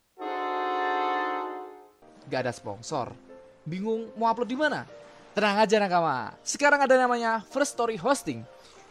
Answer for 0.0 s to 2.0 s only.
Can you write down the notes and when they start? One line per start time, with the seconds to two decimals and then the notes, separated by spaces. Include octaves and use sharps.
0.20 D4 D#4 F#4 G#4 A4 C5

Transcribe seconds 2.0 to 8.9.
nggak ada sponsor. Bingung mau upload di mana? Tenang aja nakama. Sekarang ada namanya First Story Hosting.